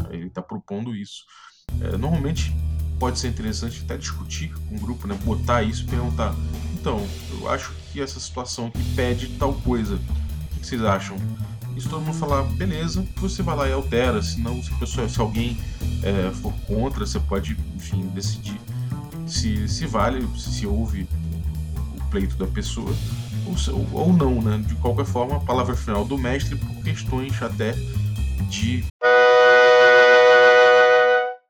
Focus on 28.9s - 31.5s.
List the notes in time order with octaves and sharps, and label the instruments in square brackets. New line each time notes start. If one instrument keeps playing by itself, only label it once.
[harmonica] B4 D#5 F#5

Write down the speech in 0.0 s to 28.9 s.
ele tá propondo isso. É, normalmente pode ser interessante até discutir com o grupo, né? botar isso e perguntar: então, eu acho que essa situação aqui pede tal coisa. O que vocês acham? E se todo mundo falar, beleza, você vai lá e altera. Senão, se, pessoa, se alguém é, for contra, você pode, enfim, decidir se, se vale, se houve pleito da pessoa ou, ou não, né? De qualquer forma, a palavra final do mestre por questões até de